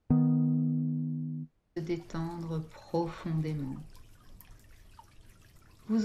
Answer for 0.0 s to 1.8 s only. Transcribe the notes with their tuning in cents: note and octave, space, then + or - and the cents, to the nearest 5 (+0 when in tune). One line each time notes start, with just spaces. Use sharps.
D#3 +0 B3 +0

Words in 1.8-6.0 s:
détendre profondément. Vous